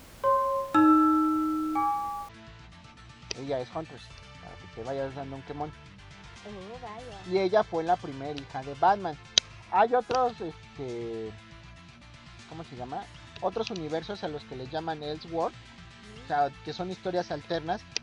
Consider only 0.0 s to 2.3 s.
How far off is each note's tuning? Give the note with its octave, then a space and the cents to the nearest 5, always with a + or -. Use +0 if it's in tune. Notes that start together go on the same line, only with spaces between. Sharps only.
C#5 -20 C6 +0
D#4 +0 E6 +15
G#5 -20 D6 -30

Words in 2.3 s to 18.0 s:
Ella es Huntress, para que te vayas dando un quemón. Oh, vaya. y ella fue la primera hija de Batman. Hay otros, este, ¿cómo se llama? Otros universos a los que le llaman Elseworld, o sea, que son historias alternas,